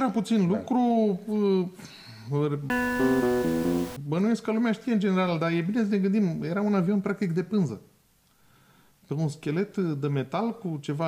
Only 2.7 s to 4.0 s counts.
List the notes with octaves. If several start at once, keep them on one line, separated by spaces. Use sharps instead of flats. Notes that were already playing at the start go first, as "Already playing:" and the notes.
Already playing: B3
C3
B2
E2
F2